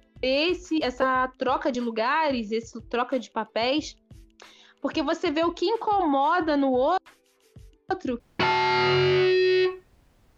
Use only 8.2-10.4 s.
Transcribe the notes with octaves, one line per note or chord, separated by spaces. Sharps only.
F#4 A5